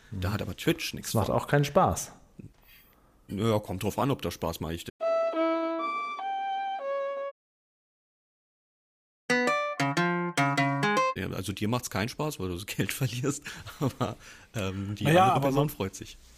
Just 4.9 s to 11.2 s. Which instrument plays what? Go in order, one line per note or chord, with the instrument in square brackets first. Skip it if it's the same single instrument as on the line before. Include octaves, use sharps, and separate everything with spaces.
[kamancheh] E5
E4
D6
G5
C#5
[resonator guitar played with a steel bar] B3
D5
C#3
F3
C#3
C#3
G#3
C5